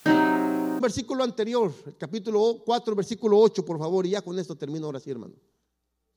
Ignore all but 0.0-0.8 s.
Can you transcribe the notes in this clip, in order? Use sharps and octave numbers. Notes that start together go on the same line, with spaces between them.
C3 F#3 C4 D#4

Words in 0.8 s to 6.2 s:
versículo anterior, el capítulo 4, versículo 8, por favor, y ya con esto termino ahora sí, hermano.